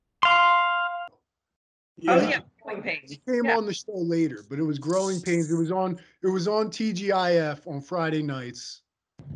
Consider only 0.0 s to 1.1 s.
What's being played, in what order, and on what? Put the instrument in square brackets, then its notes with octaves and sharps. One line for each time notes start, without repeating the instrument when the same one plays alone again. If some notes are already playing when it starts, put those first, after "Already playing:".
[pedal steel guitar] F5 C6